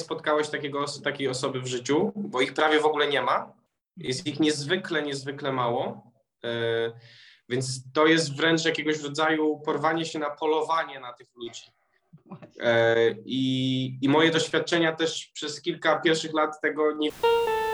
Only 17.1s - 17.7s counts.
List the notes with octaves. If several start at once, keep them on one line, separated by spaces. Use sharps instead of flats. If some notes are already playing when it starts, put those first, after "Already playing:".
A#4
A4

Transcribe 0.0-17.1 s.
spotkałeś takiego, takiej osoby w życiu, bo ich prawie w ogóle nie ma. Jest ich niezwykle, niezwykle mało. Y, więc to jest wręcz jakiegoś rodzaju porwanie się na polowanie na tych ludzi. E, I, I moje doświadczenia też przez kilka pierwszych lat tego, nie